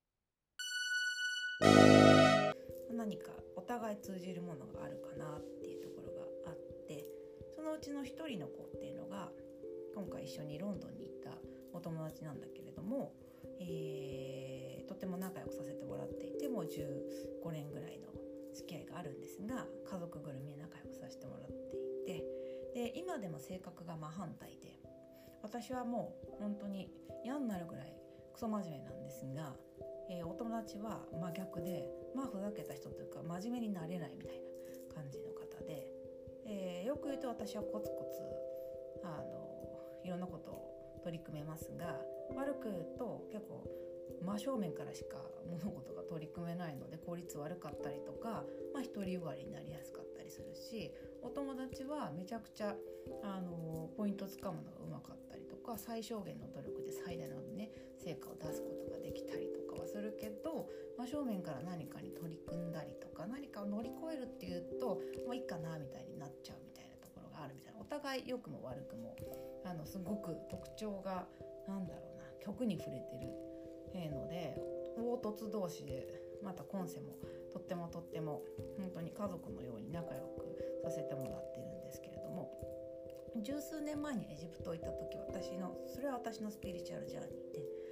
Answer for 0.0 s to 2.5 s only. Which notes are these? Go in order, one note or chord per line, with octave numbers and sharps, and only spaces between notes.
F#6
G#1 D#5 E5 F#5